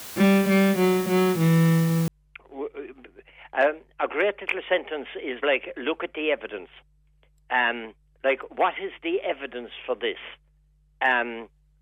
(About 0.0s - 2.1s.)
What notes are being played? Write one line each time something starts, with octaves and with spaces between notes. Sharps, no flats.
G3
G3
F#3
F#3
E3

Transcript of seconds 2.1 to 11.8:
w- um, a great little sentence is like, look at the evidence. Um, like, what is the evidence for this? Um,